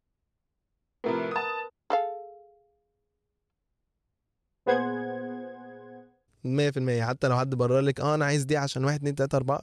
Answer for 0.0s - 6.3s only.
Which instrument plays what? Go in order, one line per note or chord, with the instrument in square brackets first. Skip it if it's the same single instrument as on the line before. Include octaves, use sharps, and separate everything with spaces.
[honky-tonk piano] A2 C3 F3 [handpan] A#4 B4
[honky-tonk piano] A5 D#6
[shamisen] G#4 A4 F5
[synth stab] A#2 B3 G#4 C5 F#5 G#6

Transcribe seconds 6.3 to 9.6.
100% حتى لو حد برر لك آه أنا عايز دي عشان واحد اتنين تلاتة أربعة